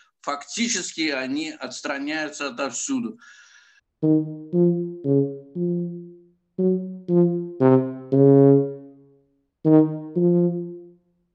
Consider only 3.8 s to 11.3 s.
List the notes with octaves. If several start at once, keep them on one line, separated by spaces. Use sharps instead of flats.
D#3
F3
C#3
F3
F#3
F3
C3
C#3
D#3
F3